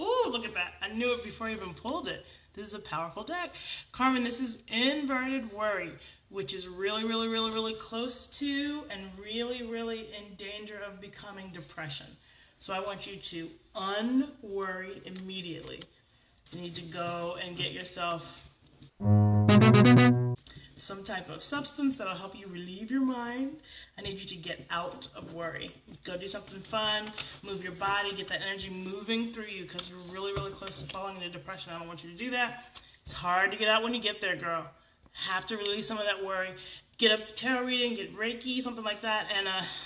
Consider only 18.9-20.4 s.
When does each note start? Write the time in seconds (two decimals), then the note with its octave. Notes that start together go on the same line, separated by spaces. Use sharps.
19.02 G#2
19.49 B2 G#3
19.61 A3
19.74 G#3
19.85 B3
19.98 B3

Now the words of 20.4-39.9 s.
some type of substance that'll help you relieve your mind. I need you to get out of worry. Go do something fun, move your body, get that energy moving through you because you're really, really close to falling into depression. I don't want you to do that. It's hard to get out when you get there, girl. Have to release some of that worry. Get a tarot reading, get Reiki, something like that, and uh,